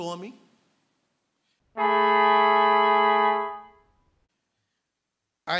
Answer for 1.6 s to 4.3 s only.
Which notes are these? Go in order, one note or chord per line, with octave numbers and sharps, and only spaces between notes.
A3 G#4 B5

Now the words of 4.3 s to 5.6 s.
A